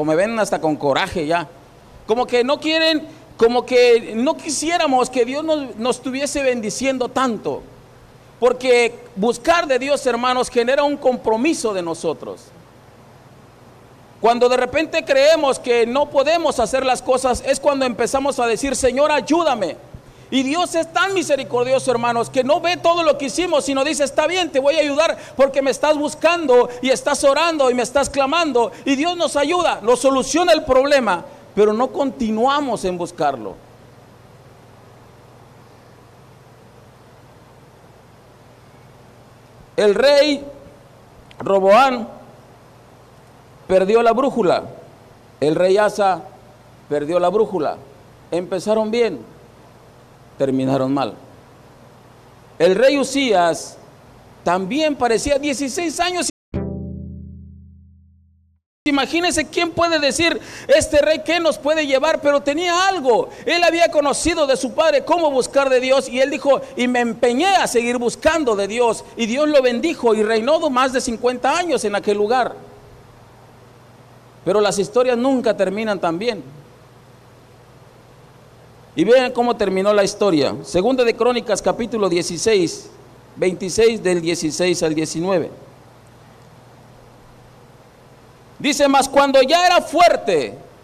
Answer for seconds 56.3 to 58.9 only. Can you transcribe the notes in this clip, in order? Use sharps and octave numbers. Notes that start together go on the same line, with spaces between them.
E2 C3 G3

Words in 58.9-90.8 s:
Imagínense quién puede decir, este rey qué nos puede llevar, pero tenía algo. Él había conocido de su padre cómo buscar de Dios y él dijo, y me empeñé a seguir buscando de Dios. Y Dios lo bendijo y reinó más de 50 años en aquel lugar. Pero las historias nunca terminan tan bien. Y vean cómo terminó la historia. Segunda de Crónicas capítulo 16, 26 del 16 al 19. Dice, más cuando ya era fuerte,